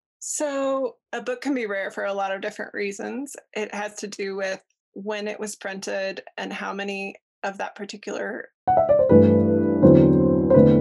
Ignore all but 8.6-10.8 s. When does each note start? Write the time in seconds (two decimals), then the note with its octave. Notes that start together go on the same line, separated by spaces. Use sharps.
8.67 F#5
8.77 E5
8.89 D5
8.99 C5
9.09 G2 E3 A3 E4 B4
9.82 E2 D3 F#3 C4 E4 C5
10.50 C5
10.54 E2 D3 A3 C4 E4 B4